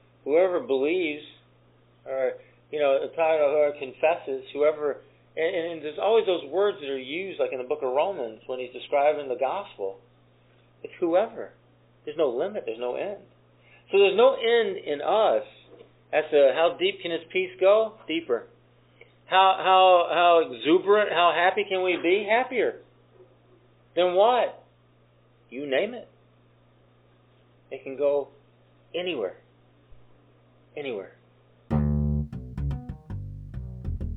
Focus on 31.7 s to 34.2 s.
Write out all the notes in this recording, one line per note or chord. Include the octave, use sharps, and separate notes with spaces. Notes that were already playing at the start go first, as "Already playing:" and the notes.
D2
B1
C#2
B3
D#3
G1
B1
E1
D#1